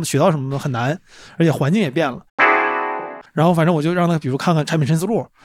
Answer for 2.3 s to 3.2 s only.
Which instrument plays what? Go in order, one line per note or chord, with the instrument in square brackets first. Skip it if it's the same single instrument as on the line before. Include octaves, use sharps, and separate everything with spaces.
[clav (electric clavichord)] C4 D4 E4 F#4 G#4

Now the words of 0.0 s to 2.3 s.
学到什么的？很难，而且环境也变了。